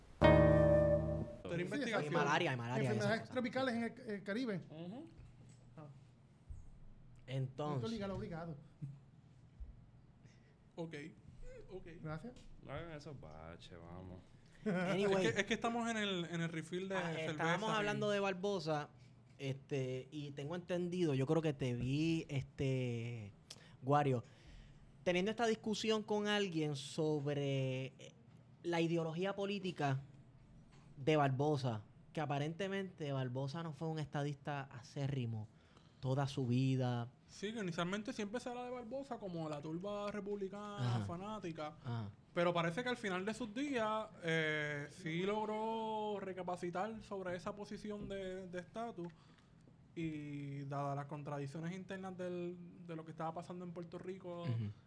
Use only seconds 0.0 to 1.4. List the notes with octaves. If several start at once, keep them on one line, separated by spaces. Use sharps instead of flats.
D#2 A2 D#4 D5